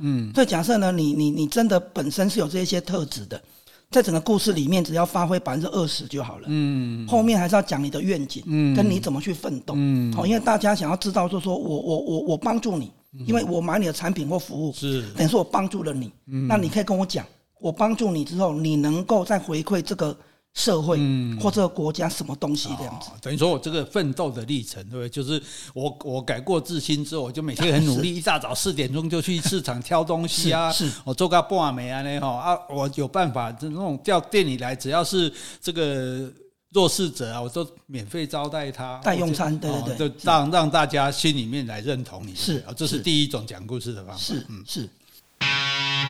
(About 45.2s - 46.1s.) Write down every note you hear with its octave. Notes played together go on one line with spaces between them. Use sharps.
C#3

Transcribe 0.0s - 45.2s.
嗯，所以假设呢，你你你真的本身是有这些特质的，在整个故事里面只要发挥百分之二十就好了。嗯，后面还是要讲你的愿景，嗯，跟你怎么去奋斗。嗯，好，因为大家想要知道，就是说我我我我帮助你。因为我买你的产品或服务，是等于说我帮助了你，嗯、那你可以跟我讲，我帮助你之后，你能够再回馈这个社会或这个国家什么东西这样子？嗯、等于说我这个奋斗的历程，对不对？就是我我改过自新之后，我就每天很努力， 一大早四点钟就去市场挑东西啊，是，是我做个半美啊那哈啊，我有办法，这种叫店里来，只要是这个。弱势者啊，我都免费招待他，带用餐，对对对，就让让大家心里面来认同你，是啊，这是第一种讲故事的方法，是嗯。是。